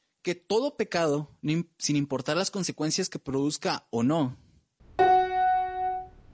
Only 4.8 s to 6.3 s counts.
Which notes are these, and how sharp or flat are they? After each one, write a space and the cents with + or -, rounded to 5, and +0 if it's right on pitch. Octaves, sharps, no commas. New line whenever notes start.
F#4 +0